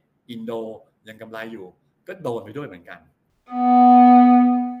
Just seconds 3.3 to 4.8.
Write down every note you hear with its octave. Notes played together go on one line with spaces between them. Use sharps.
B3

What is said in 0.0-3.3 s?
อินโดยังกำไรอยู่ก็โดนไปด้วยเหมือนกัน